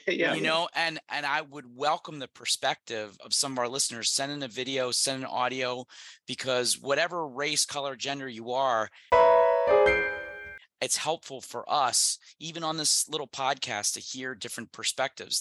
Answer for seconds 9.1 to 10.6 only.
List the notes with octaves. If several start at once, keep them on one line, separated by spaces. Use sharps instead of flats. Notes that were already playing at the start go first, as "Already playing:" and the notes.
B4 C#5 E5 A#5 B5
G#4 C5 D5
G6 C7 D7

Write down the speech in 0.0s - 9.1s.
yeah you know, and and I would welcome the perspective of some of our listeners. Send in a video, send an audio, because whatever race, color, gender you are,